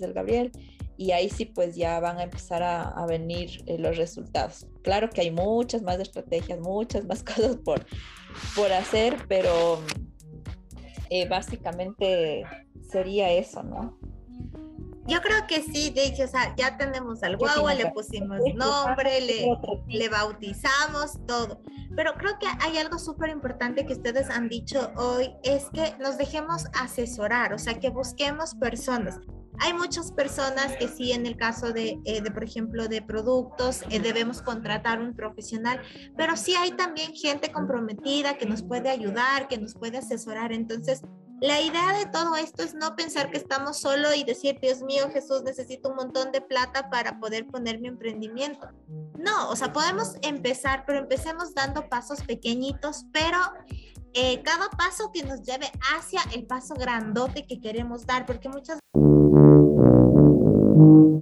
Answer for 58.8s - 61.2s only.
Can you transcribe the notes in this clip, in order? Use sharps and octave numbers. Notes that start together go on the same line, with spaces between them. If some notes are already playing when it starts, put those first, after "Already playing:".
D2
D2
B1
D2
G#1
D#3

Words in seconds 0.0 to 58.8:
del Gabriel y ahí sí pues ya van a empezar a, venir eh, los resultados. Claro que hay muchas más estrategias, muchas más cosas por, por hacer, pero eh, básicamente sería eso, ¿no? Yo creo que sí, hecho, o sea, ya tenemos al guagua, le pusimos nombre, le, le bautizamos, todo. Pero creo que hay algo súper importante que ustedes han dicho hoy, es que nos dejemos asesorar, o sea, que busquemos personas. Hay muchas personas que sí, en el caso de, eh, de por ejemplo, de productos, eh, debemos contratar un profesional, pero sí hay también gente comprometida que nos puede ayudar, que nos puede asesorar. Entonces, la idea de todo esto es no pensar que estamos solo y decir, Dios mío, Jesús, necesito un montón de plata para poder poner mi emprendimiento. No, o sea, podemos empezar, pero empecemos dando pasos pequeñitos, pero eh, cada paso que nos lleve hacia el paso grandote que queremos dar, porque muchas